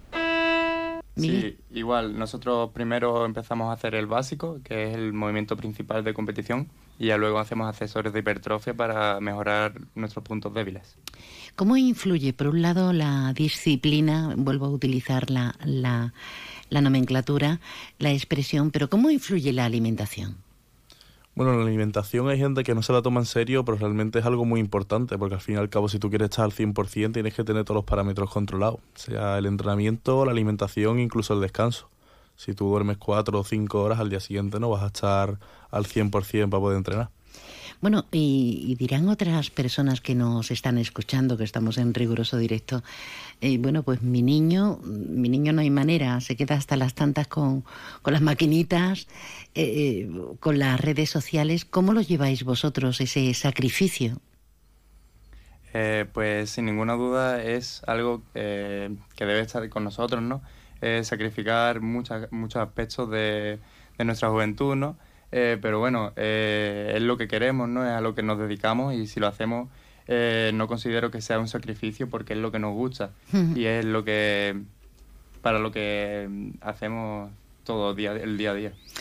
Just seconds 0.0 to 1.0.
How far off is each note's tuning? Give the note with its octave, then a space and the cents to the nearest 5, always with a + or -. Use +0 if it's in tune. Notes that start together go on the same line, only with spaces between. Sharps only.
E4 +0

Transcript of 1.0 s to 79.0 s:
Sí, igual. Nosotros primero empezamos a hacer el básico, que es el movimiento principal de competición, y ya luego hacemos accesorios de hipertrofia para mejorar nuestros puntos débiles. ¿Cómo influye, por un lado, la disciplina, vuelvo a utilizar la, la, la nomenclatura, la expresión, pero cómo influye la alimentación? Bueno, la alimentación hay gente que no se la toma en serio, pero realmente es algo muy importante, porque al fin y al cabo, si tú quieres estar al 100%, tienes que tener todos los parámetros controlados, sea el entrenamiento, la alimentación, incluso el descanso. Si tú duermes cuatro o cinco horas al día siguiente, no vas a estar al 100% para poder entrenar. Bueno, y, dirán otras personas que nos están escuchando, que estamos en riguroso directo, eh, bueno, pues mi niño, mi niño no hay manera, se queda hasta las tantas con, con las maquinitas, eh, eh, con las redes sociales. ¿Cómo lo lleváis vosotros, ese sacrificio? pues sin ninguna duda es algo que debe estar con nosotros, ¿no? sacrificar muchos aspectos de, de nuestra juventud, ¿no? Eh, pero bueno, eh, es lo que queremos, ¿no? Es a lo que nos dedicamos y si lo hacemos eh, no considero que sea un sacrificio porque es lo que nos gusta y es lo que para lo que hacemos todo día, el día a día.